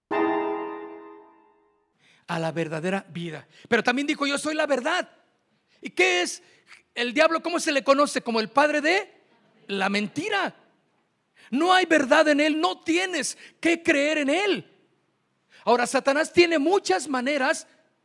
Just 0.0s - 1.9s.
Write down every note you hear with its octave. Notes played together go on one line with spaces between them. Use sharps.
E4 G#4 G5 A5 A#5 C6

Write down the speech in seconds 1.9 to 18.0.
a la verdadera vida. Pero también dijo, yo soy la verdad. ¿Y qué es el diablo? ¿Cómo se le conoce? Como el padre de la mentira. No hay verdad en él, no tienes que creer en él. Ahora, Satanás tiene muchas maneras